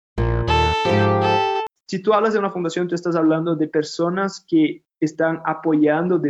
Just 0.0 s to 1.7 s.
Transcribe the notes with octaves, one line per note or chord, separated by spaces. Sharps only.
A#1 A#2
D#2 A4
G#2 F3 G4
A4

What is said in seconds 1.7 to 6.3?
si tú hablas de una fundación, tú estás hablando de personas que están apoyando de